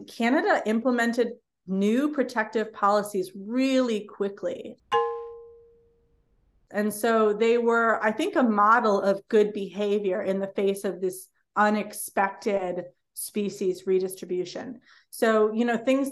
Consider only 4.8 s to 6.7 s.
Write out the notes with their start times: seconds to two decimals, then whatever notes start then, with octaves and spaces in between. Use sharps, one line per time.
4.92 A#4 G#5 C6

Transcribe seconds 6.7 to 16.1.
And so they were, I think, a model of good behavior in the face of this unexpected species redistribution. So, you know, things